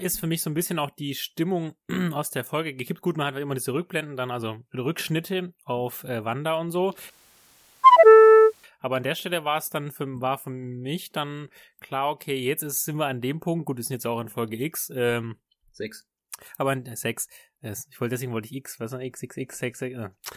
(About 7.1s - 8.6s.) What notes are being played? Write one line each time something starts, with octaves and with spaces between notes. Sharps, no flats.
C6
B5
E5
A4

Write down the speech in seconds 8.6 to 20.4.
Aber an der Stelle war es dann für, war für mich dann klar, okay, jetzt ist, sind wir an dem Punkt. Gut, wir sind jetzt auch in Folge X. Ähm, Sechs. aber in äh, 6. Äh, ich wollte deswegen wollte ich X, was war X, X, X, 6, 6, äh,